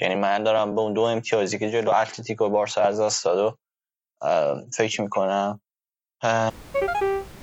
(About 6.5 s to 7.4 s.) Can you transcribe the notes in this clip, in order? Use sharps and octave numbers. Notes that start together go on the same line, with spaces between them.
C#5
G4
F5
G#5
G4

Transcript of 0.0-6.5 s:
یعنی من دارم به اون دو امتیازی که جلو اتلتیکو بارسا از دست داد فکر می‌کنم